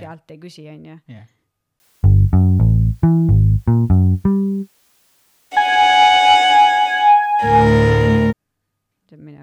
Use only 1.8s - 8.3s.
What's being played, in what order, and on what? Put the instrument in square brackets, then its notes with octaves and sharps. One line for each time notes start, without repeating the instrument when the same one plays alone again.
[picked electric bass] G1
F#2
A1
E3
G#1
A#2
F#2
G3
[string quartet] F#5 [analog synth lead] G#5
[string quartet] D2 A2 A#4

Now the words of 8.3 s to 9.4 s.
See on minu